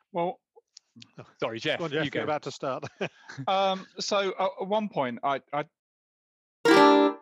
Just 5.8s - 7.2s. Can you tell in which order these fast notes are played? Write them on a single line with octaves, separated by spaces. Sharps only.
A#4 E4 G4 A3 D4